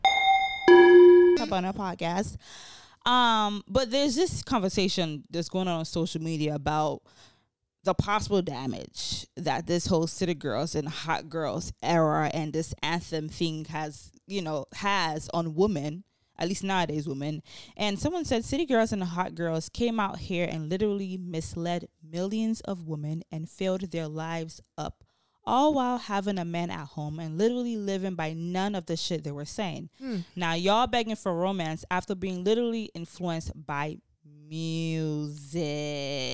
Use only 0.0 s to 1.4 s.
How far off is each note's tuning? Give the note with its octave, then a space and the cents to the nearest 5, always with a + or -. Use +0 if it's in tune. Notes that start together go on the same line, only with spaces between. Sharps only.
G5 -25
F4 +30